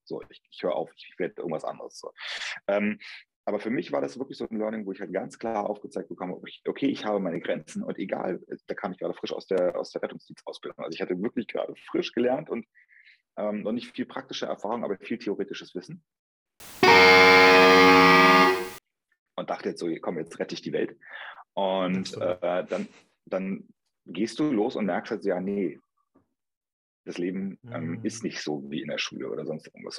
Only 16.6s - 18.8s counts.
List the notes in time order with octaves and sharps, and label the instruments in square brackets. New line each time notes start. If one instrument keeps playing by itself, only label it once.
[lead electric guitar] F#4 A#4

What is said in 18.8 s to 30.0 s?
Und dachte jetzt so, komm, jetzt rette ich die Welt. Und äh, dann, dann gehst du los und merkst halt so, ja, nee, das Leben ähm, mhm. ist nicht so wie in der Schule oder sonst irgendwas.